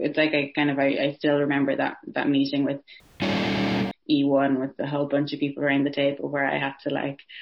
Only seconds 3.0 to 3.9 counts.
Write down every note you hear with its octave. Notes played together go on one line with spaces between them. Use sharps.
G3 A3 C#4 D#4 F4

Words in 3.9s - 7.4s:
eOne with a whole bunch of people around the table where I had to like